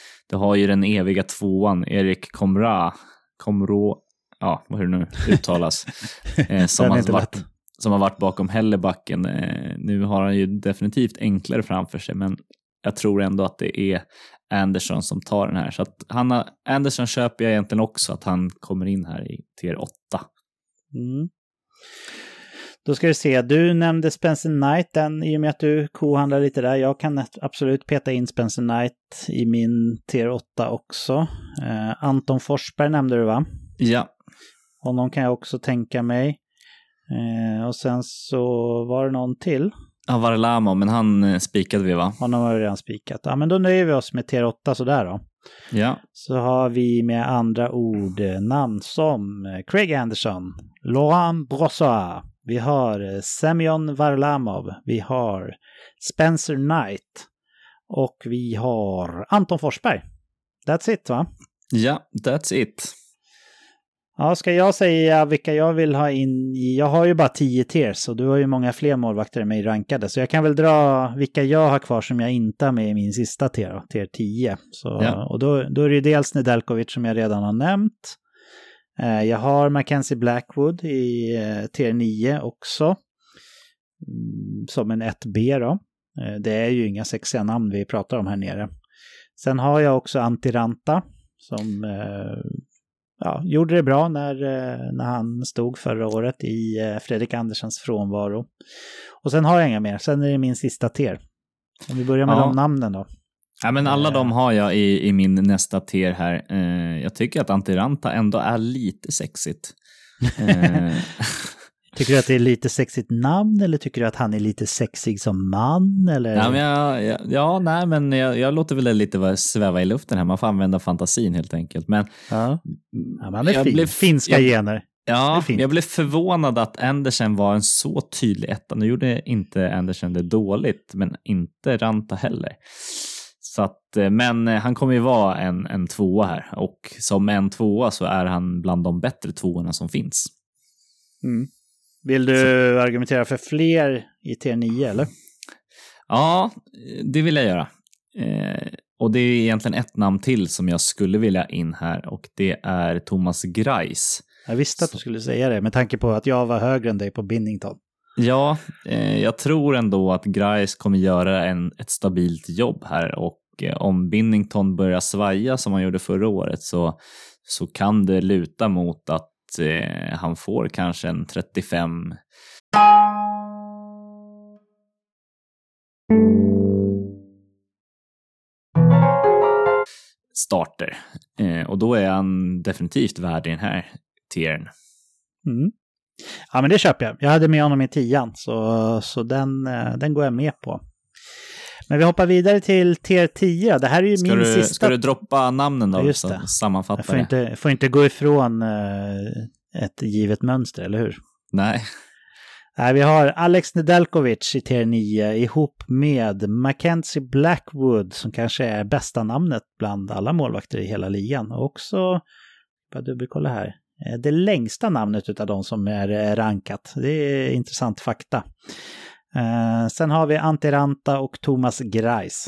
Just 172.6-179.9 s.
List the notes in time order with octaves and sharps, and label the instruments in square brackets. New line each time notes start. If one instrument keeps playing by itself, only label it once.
[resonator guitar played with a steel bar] G#3 G#5
[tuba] G2 [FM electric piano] A3
[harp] B2 E3
B4 C#5 F5 A5 A#5
C5 C#5 G5 G#5
F#4 G#4
E5 A#5 B5 D6 F6
C5 F5 A5 C7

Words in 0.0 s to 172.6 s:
Du har ju den eviga tvåan, Erik Komra, Komro, ja, vad det nu uttalas, eh, som, har varit, som har varit bakom Hellebacken. Eh, nu har han ju definitivt enklare framför sig, men jag tror ändå att det är Anderson som tar den här. Så att Hanna, Anderson köper jag egentligen också att han kommer in här i tier 8. Mm. Då ska vi se, du nämnde Spencer Knight, den, i och med att du kohandlar lite där. Jag kan absolut peta in Spencer Knight i min tier 8 också. Eh, Anton Forsberg nämnde du va? Ja. Honom kan jag också tänka mig. Eh, och sen så var det någon till. Ja, Varlamo, men han eh, spikade vi va? Honom har vi redan spikat. Ja, men då nöjer vi oss med tier 8 sådär då. Ja. Så har vi med andra ord eh, namn som eh, Craig Anderson, Laurent Brossois, vi har Semyon Varlamov, vi har Spencer Knight och vi har Anton Forsberg. That's it va? Ja, that's it. Ja, ska jag säga vilka jag vill ha in i... Jag har ju bara 10 tiers och du har ju många fler målvakter än mig rankade. Så jag kan väl dra vilka jag har kvar som jag inte har med i min sista tier, tier 10. Så, ja. Och då, då är det ju dels Nedeljkovic som jag redan har nämnt. Eh, jag har Mackenzie Blackwood i eh, tier 9 också. Mm, som en 1B då. Eh, det är ju inga sexiga namn vi pratar om här nere. Sen har jag också Antiranta som ja, gjorde det bra när, när han stod förra året i Fredrik Andersens frånvaro. Och sen har jag inga mer, sen är det min sista tier. Om vi börjar med Ja. de namnen då. Ja, men alla de har jag i, i min nästa tier här. Eh, jag tycker att Antiranta ändå är lite sexigt. Tycker du att det är lite sexigt namn eller tycker du att han är lite sexig som man? Eller? ja, men jag, jag, ja, nej, men jag, jag låter väl det lite sväva i luften här. Man får använda fantasin helt enkelt. Men ja. ja, men Jag fin. blev- Finska jag- gener. Ja, jag blev förvånad att Andersen var en så tydlig etta. Nu gjorde inte Andersen det dåligt, men inte Ranta heller. Så att, eh, men eh, han kommer ju vara en, en tvåa här och som en tvåa så är han bland de bättre tvåorna som finns. Mm. Vill du argumentera för fler i T9 eller? Ja, det vill jag göra. Eh, och det är egentligen ett namn till som jag skulle vilja in här och det är Thomas Greis. Jag visste att du skulle säga det med tanke på att jag var högre än dig på Binnington. Ja, eh, jag tror ändå att Grice kommer göra en, ett stabilt jobb här och eh, om Binnington börjar svaja som han gjorde förra året så, så kan det luta mot att eh, han får kanske en 35